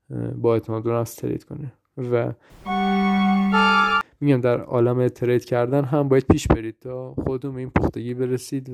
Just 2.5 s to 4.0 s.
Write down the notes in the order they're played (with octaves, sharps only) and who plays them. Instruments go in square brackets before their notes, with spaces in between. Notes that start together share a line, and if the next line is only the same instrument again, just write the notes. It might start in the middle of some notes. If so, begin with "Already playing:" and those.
[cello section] G3 [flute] F#5 [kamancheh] C#6
[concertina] A4 [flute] G#5 [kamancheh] D6 F6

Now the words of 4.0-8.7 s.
میگم در عالم ترید کردن هم باید پیش برید تا خودتون به این پختگی برسید